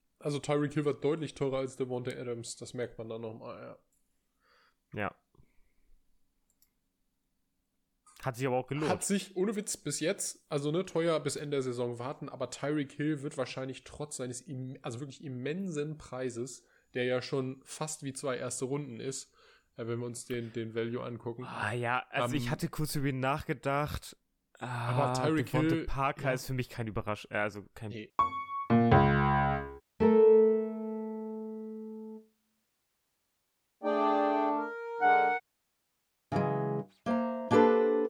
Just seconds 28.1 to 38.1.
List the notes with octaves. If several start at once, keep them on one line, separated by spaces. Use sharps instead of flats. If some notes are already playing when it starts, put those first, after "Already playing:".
C#6
A#2
C#2
A3 A4 A#4
A3 D4 G#4 D5 G5
A#4
D3 G#3 F#5
C#3 E3 F#3 G#3
A#3 C5 E5 A#5
A#3 D4 G4 A4 B4 C5